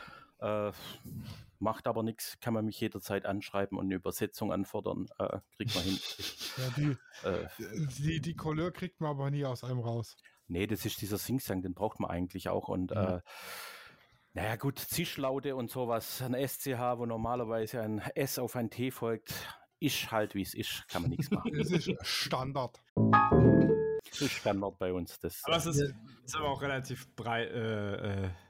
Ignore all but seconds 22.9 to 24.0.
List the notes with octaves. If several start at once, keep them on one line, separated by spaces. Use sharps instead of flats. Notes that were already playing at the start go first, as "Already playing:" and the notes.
A1
G#5 A5 C#6 D#6 G#6
A#1 D#2 B2
D#3 E3 G3 A3 C4
A4